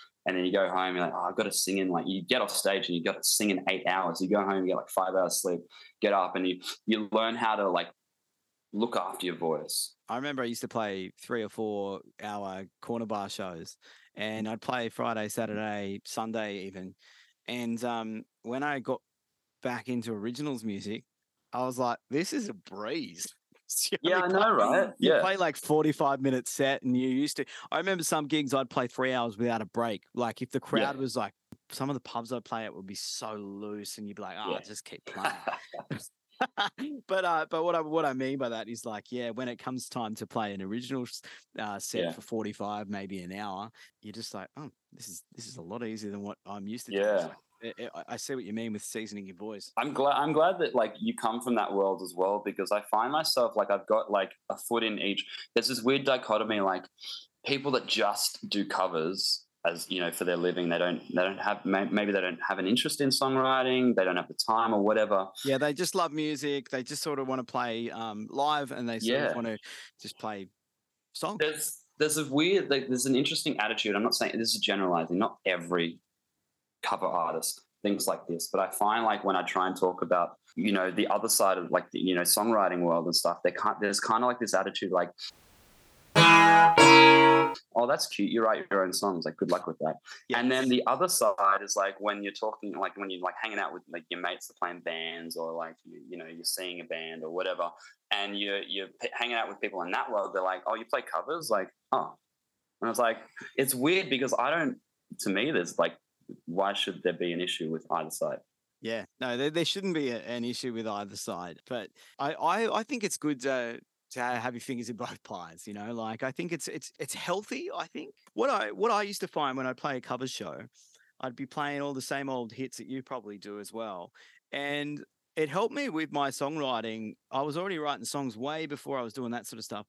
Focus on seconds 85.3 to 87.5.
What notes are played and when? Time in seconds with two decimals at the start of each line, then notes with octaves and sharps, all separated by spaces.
86.16 E3 G#3
86.78 C#3 E4 A#4 C#5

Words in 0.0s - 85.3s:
and then you go home. You're like, oh, I've got to sing in like you get off stage and you got to sing in eight hours. You go home, you get like five hours sleep, get up, and you you learn how to like look after your voice. I remember I used to play three or four hour corner bar shows, and I'd play Friday, Saturday, Sunday, even. And um, when I got back into originals music, I was like, "This is a breeze." You Yeah, I know, right? You Yeah. play like forty-five minute set, and you used to. I remember some gigs I'd play three hours without a break. Like if the crowd Yeah. was like, some of the pubs I'd play at would be so loose, and you'd be like, "Oh, Yeah. just keep playing." but uh, but what I what I mean by that is like, yeah, when it comes time to play an original uh, set Yeah. for forty five, maybe an hour, you're just like, oh, this is this is a lot easier than what I'm used to. Yeah. So, I- see what you mean with seasoning your voice. I'm glad. I'm glad that like you come from that world as well because I find myself like I've got like a foot in each. There's this weird dichotomy like people that just do covers as you know for their living. They don't. They don't have. Maybe they don't have an interest in songwriting. They don't have the time or whatever. Yeah, they just love music. They just sort of want to play um, live, and they sort Yeah. of want to just play songs. There's there's a weird. Like, there's an interesting attitude. I'm not saying this is generalizing. Not every cover artist things like this, but I find like when I try and talk about you know the other side of like the you know songwriting world and stuff, they can't. There's kind of like this attitude like,